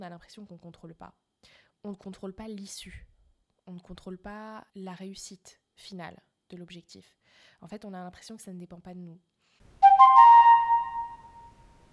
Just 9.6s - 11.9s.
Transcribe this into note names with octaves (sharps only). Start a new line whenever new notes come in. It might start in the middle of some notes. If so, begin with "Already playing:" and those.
G5
C6
A#5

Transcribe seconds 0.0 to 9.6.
On a l'impression qu'on ne contrôle pas. On ne contrôle pas l'issue. On ne contrôle pas la réussite finale de l'objectif. En fait, on a l'impression que ça ne dépend pas de nous